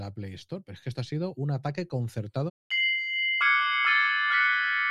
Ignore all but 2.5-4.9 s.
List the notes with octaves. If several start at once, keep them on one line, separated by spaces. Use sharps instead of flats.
C7 F#7
D6 F6 F#6 G#6 C#7 D#7
D6 E6 F6 A6 D#7 G7
F6 F#6 B6 C#7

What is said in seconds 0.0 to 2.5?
la Play Store, pero es que esto ha sido un ataque concertado